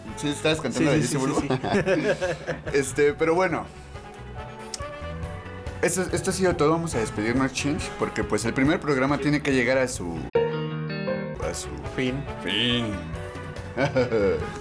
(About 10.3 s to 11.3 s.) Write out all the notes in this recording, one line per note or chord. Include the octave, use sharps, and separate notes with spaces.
D#2 A#4
D#3
D#2
G3
D#2 C5